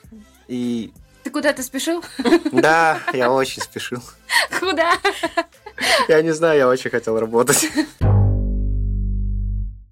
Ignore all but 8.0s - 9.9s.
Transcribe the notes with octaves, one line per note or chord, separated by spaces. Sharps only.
G1 G2